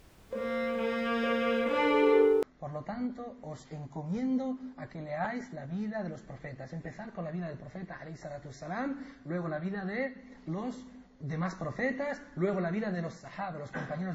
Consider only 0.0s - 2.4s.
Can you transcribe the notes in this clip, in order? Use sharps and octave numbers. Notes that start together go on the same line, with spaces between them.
A#3 C5
A#3
C5
D4 C5
A#4
A4
G4
A#4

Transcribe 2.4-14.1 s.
Por lo tanto, os encomiendo a que leáis la vida de los profetas. Empezar con la vida del profeta, salam, luego la vida de los demás profetas, luego la vida de los sahaba, los compañeros